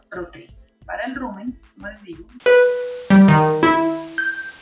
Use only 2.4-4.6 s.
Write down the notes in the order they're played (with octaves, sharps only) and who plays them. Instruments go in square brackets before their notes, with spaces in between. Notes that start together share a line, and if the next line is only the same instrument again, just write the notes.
[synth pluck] B4
G3
D#3
E4
G6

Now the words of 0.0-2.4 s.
proteína para el rumen, como les digo,